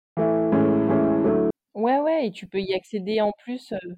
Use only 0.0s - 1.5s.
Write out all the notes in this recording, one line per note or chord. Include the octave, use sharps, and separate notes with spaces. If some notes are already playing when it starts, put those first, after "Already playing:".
E3 A3 E4
A2 E3 G#3 C#4 E4
A2 E3 G#3 C#4 E4
D3 F#3 A3 E4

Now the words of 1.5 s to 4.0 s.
Ouais ouais et tu peux y accéder en plus